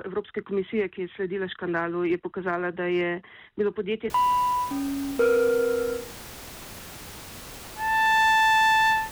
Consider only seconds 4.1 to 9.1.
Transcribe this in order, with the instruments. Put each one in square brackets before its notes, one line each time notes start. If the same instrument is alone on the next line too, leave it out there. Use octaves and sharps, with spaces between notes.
[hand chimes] B5
C#4
C4 A#4 B4 F6
[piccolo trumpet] A5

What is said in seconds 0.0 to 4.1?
Evropske komisije, ki je sledila škandalu, je pokazala, da je bilo podjetje